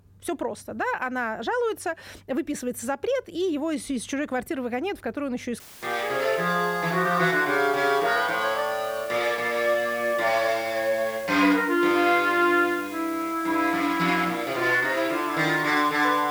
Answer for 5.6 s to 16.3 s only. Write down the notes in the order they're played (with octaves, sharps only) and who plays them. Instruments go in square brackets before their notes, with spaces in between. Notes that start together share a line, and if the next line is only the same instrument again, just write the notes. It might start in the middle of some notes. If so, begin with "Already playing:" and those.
[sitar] A#2 [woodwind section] G4
[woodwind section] G#4
[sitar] C3
[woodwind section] A4
[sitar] F3 [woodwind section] G#4
[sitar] E3
[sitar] F3 [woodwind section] F#4
[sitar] F3 [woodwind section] G4
[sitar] E3 [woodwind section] F#4
[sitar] D3
[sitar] C#3 [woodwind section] G4
[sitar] C#3
[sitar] A2 [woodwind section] A#4
[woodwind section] B4
[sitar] A2 [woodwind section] C5
[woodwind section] C#5
D5
[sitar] A#2
A#2
A2
[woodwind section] C#5
[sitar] F#2 [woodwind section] C5
[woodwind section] B4
A#4
F4
[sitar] G2
[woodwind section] E4
[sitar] G2 [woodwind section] E4
[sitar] F#2
F2
A#2
C3
[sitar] B2 [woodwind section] F4
[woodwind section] F#4
[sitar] C3 [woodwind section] D#4
[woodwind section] E4
[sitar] D3 [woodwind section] F4
[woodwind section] E4
[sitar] D#3
[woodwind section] F4
[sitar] D3 [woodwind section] F#4
[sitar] D3 [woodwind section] A4
[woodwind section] B4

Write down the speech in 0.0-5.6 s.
все просто, да, она жалуется, выписывается запрет, и его из, из чужой квартиры выгоняют, в которую он еще и с